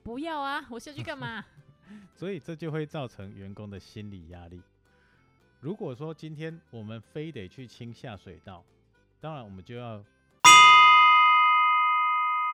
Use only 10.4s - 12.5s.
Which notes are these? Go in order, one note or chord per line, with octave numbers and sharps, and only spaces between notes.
B5 D#6 C7 D#7 F#7